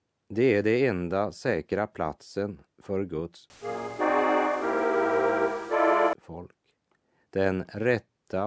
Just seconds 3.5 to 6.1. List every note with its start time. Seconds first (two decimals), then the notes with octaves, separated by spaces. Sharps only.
3.62 F#2 A#2 A#3 G#4
3.99 C4 D#4 F#4 G#4 D5
4.61 G#2 A#3 E4 G4 A#4
5.70 G#3 E4 F4 A4 D5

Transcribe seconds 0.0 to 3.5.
det är den enda säkra platsen för Guds